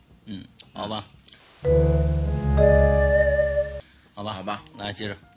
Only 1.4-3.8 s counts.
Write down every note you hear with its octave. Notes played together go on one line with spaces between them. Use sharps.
D2 E3 B4
C#2 G#3
G#4 D5 D#5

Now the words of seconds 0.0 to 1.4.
嗯，好吧，